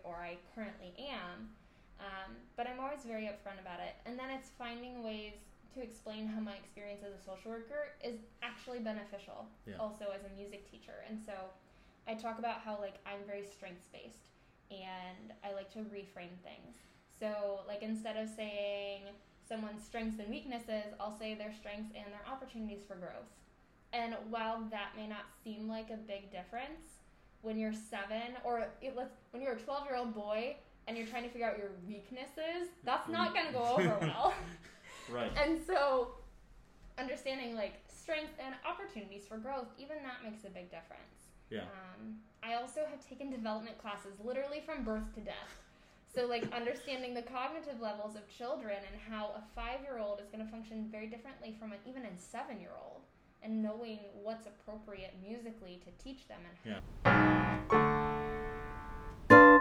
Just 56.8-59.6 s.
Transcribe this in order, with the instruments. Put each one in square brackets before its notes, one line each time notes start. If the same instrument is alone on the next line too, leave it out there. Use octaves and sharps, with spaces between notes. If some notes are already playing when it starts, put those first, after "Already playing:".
[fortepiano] B1 G#2 F6
D3 A3 C#6
[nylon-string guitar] D4 B4 F5 [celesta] C6 A6